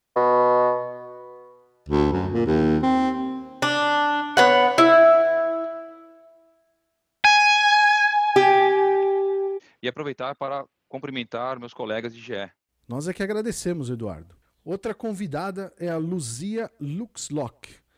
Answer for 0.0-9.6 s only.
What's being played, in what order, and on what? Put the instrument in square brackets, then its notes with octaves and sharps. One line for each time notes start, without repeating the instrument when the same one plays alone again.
[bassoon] B2
[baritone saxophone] D2
F#2
A#2
D#2
C4
[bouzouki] D4
B3 C#5 F#5
E4
[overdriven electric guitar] G#5
[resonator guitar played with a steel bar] G4